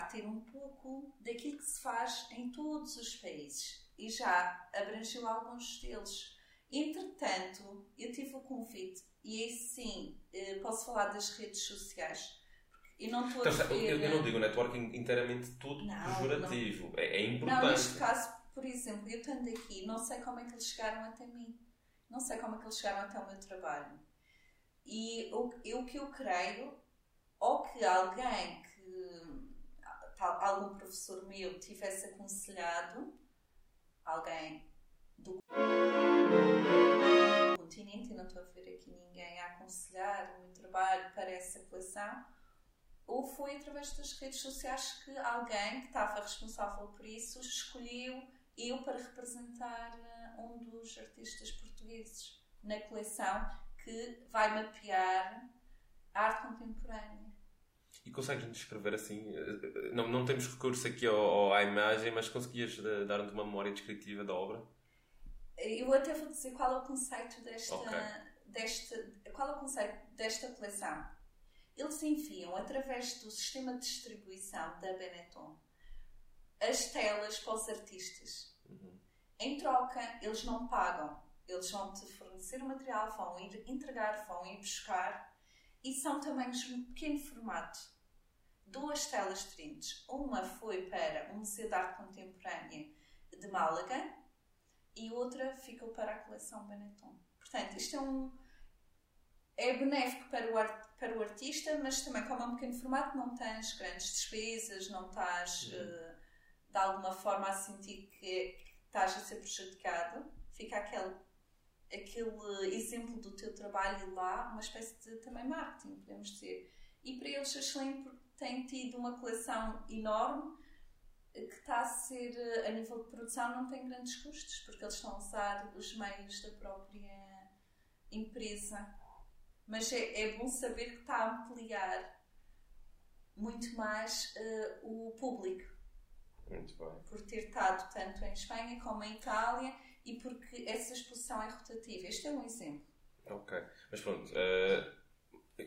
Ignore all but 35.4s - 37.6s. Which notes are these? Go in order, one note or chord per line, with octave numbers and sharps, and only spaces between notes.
A3 C#4 F4 B4 C#5
A3 D4 F4
D#3 F#3 A3 A#4 C5
F3 A3 D4 F4 B4 C#5
G#3 C#4 F4 C#5 D#5